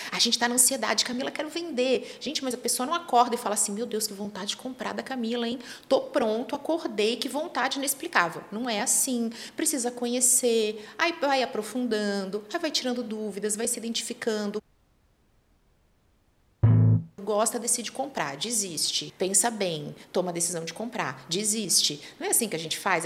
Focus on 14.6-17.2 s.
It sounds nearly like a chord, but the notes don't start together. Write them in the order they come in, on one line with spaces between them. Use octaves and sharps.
A2 B3 E3